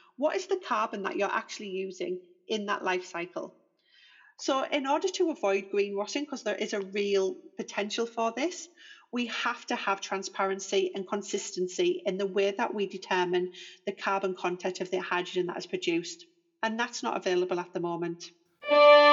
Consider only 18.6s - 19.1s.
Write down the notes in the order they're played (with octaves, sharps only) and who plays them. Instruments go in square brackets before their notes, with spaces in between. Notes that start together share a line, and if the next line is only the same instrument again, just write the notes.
[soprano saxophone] D4 [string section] D5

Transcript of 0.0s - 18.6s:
What is the carbon that you're actually using in that life cycle? So, in order to avoid greenwashing, because there is a real potential for this, we have to have transparency and consistency in the way that we determine the carbon content of the hydrogen that is produced. And that's not available at the moment.